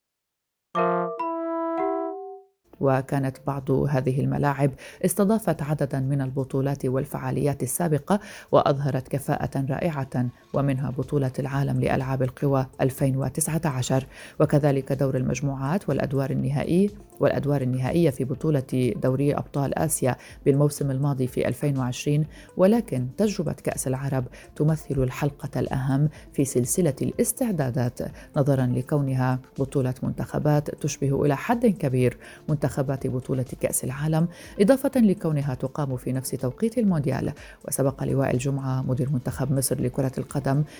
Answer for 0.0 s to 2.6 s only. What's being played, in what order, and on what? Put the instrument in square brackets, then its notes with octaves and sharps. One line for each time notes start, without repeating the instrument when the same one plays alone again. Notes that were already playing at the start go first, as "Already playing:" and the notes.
[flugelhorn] F3 [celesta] A#4 E5 D6
[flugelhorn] E4 [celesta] B5
[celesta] G4 F#5